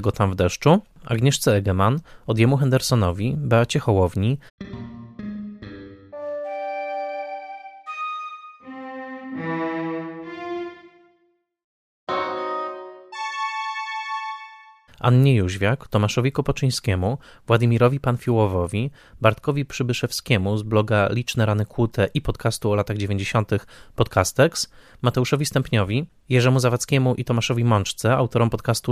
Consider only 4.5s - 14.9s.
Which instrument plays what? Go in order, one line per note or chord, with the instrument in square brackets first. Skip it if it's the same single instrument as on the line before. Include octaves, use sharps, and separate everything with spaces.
[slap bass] G3
A#2
G#3
G2
[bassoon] D4
[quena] G5
D#6
[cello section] C4
E3
F4
[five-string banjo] C4 [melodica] D#4 D#5 [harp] F#4 C#5
[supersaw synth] A5 C#6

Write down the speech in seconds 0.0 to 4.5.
Gotam w deszczu, Agnieszce Egeman, Odjemu Hendersonowi, Beacie Hołowni,